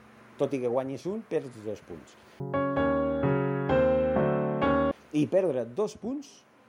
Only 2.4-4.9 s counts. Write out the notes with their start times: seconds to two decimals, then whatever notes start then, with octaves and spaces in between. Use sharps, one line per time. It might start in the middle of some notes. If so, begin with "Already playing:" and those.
Already playing: C#3 F#3
2.54 C#4 C#5
2.76 D#2 C#4 C#5
3.23 C#3 F#3
3.69 D#2 C4 C5
4.16 D3 F#3 A3
4.62 D#2 C#4 C#5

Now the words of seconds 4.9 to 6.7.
I perdre dos punts